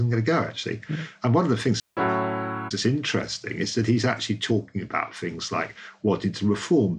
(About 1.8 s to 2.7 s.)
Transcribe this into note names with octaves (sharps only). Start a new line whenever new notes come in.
A2 F#3 C#4 E4